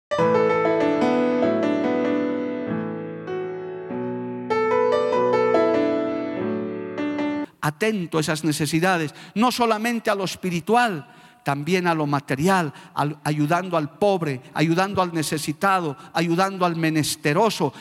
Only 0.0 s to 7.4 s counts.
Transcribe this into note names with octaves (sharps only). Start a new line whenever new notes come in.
D5
A2 E3 B4
A4
A4
E4
D4
B3
A2 F#3 E4
D4
B3
D4
A2 E3
F#4
B2 F#3
A4
B4
D5
B2 F#3 B4
A4
E4
D4
A2 F#3
D4
D4